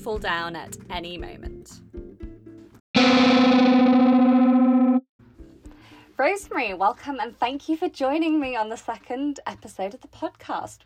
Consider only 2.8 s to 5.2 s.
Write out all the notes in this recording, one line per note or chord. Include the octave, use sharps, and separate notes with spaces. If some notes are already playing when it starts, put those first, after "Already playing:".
B3 C4